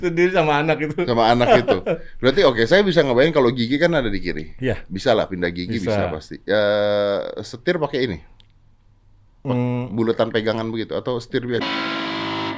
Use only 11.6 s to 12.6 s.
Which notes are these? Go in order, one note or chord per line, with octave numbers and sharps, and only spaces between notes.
C#4 E4